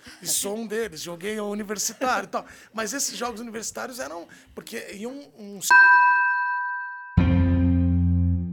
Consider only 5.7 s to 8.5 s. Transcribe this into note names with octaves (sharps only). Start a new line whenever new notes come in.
B5 G6
F2 F3 C4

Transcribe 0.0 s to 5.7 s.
E sou um deles, joguei o universitário e tal. Mas esses jogos universitários eram... Porque iam uns